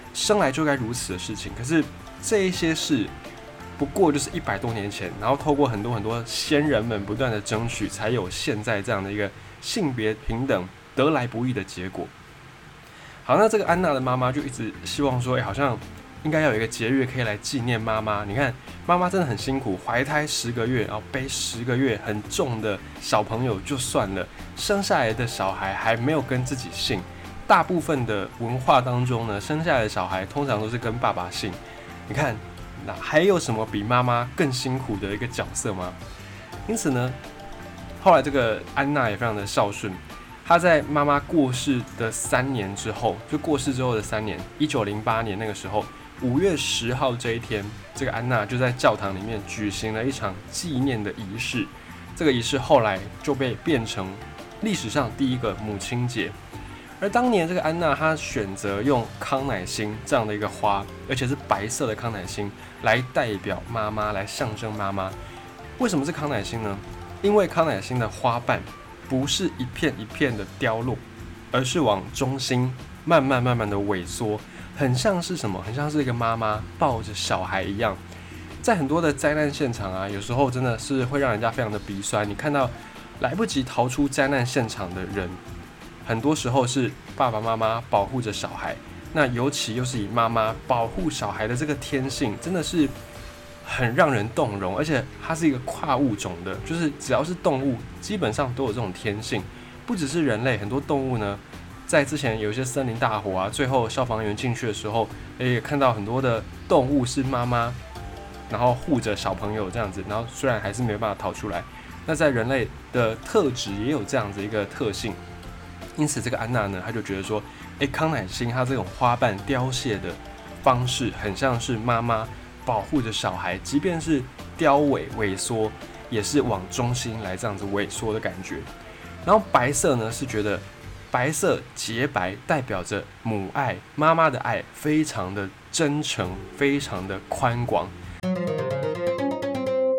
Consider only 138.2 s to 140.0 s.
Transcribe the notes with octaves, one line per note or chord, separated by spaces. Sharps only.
F#3
F3
D#3
C3
C#3
D#3
F3
C4
C#4
D#4
C#4
C4
C4